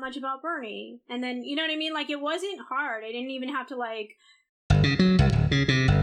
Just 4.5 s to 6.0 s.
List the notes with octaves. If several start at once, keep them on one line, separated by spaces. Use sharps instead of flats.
G1
C#3
F#3
C2
D1
C#3
C3
G1